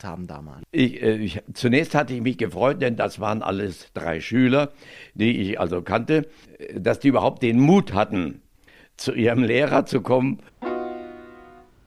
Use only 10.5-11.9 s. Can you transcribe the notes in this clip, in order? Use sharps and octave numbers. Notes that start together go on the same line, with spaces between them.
B3 D#4 F4 F#4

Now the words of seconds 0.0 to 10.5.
haben damals. Ich, äh, ich, zunächst hatte ich mich gefreut, denn das waren alles drei Schüler, die ich also kannte, dass die überhaupt den Mut hatten, zu ihrem Lehrer zu kommen